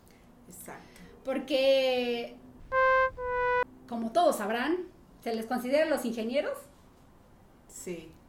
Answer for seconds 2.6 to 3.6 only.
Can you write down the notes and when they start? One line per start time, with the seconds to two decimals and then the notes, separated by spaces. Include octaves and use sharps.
2.73 C5
3.20 B4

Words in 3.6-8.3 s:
como todos sabrán, se les considera los ingenieros. Sí.